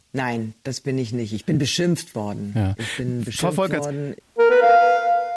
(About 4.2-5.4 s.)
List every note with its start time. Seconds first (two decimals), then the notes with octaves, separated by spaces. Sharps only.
4.38 A#4
4.50 B4
4.62 F5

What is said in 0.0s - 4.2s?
Nein, das bin ich nicht. Ich bin beschimpft worden. Ja. Ich bin beschimpft Frau Volkerts, worden.